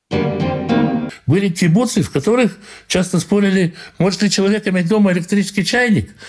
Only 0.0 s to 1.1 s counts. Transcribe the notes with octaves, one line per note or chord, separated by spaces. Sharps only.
F#2 D3 G3 A#3
D3 G3 C4 G4
D2 C3 D#3 G3 A#3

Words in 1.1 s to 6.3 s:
были кибуцы, в которых часто спорили, может ли человек иметь дома электрический чайник.